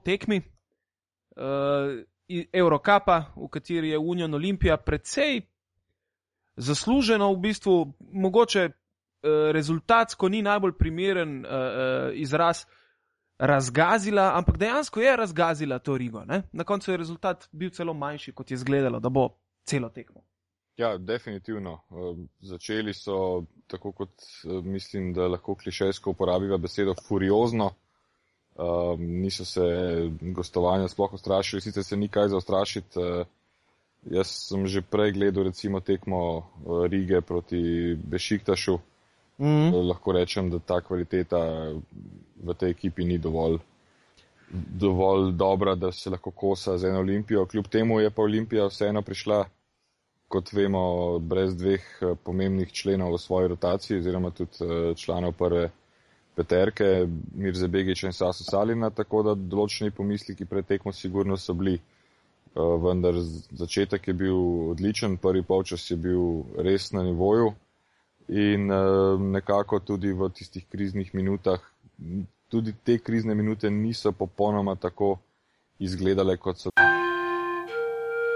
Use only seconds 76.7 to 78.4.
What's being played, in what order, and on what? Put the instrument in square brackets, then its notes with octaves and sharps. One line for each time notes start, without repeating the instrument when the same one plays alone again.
[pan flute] F4 [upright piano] G5 G6
[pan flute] A#4